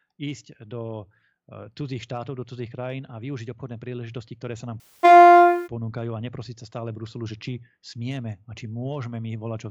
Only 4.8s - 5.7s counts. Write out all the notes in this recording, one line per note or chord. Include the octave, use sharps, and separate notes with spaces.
F4